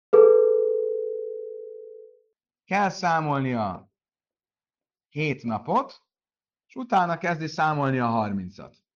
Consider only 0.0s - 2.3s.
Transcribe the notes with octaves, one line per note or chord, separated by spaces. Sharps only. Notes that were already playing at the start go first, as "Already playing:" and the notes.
G#4 A4 B4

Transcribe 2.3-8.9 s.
Kell számolnia 7 napot, és utána kezdi számolni a 30-at.